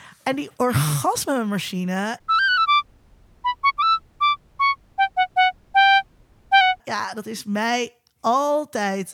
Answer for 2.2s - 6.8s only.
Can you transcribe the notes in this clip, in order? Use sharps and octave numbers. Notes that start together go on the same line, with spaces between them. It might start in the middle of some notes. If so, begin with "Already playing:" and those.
E6
G6
F#6
E6
D6
B5
C#6
D6
E6
D6
C#6
G5
F#5
F#5
G5
G5
F#5